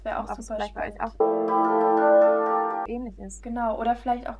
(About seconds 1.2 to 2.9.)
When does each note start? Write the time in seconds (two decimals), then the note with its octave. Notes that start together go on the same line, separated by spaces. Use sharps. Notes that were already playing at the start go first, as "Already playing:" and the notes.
Already playing: A#2 F3 A3 E4 G4
1.48 E4 G4
1.64 F4 A4
1.80 E4 G4
1.97 D4 F4
2.21 F4 A4
2.46 G4 A#4
2.70 G4